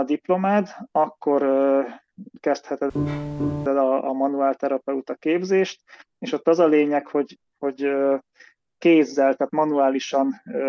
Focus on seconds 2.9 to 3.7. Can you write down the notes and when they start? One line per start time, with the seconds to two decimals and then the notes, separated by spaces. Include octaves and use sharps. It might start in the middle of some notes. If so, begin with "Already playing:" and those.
2.95 D3
3.40 D3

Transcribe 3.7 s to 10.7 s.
el a, a manuál terapeuta képzést, és ott az a lényeg, hogy, hogy kézzel, tehát manuálisan